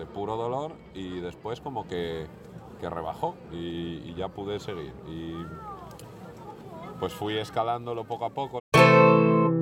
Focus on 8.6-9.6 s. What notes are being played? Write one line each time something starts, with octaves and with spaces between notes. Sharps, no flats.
C3 E3 A3 E4 A4 C5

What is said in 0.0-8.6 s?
puro dolor y después como que, que rebajó y, y ya pude seguir. Y pues fui escalándolo poco a poco.